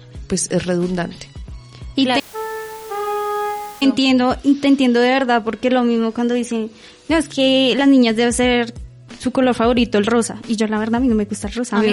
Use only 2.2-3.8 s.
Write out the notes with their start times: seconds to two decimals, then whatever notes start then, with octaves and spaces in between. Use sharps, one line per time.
2.34 A4
2.91 G#4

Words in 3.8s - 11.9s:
te entiendo, y te entiendo de verdad, porque lo mismo cuando dicen, no, es que las niñas deben ser su color favorito, el rosa. Y yo la verdad a mí no me gusta el rosa, a, A mí, mí